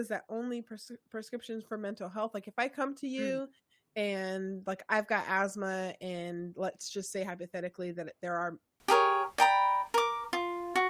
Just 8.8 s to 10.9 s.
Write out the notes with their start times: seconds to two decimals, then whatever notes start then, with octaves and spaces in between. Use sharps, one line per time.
8.88 G4 G#4 A#4 C#5
9.38 D5 G5 A#5 B5
9.94 A#4 D6
10.33 F4
10.75 F#4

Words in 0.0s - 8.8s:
Is that only pres- prescriptions for mental health? Like if I come to Mm. you and like I've got asthma and let's just say hypothetically that there are